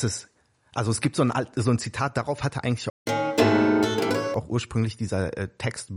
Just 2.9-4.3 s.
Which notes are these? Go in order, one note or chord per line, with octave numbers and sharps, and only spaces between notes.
D#3 C#4
D#2 G#2 B2 D#3 A3 B3
F#4 A4
G2 E3
B4 C#5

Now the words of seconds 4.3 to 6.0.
auch ursprünglich dieser äh, Text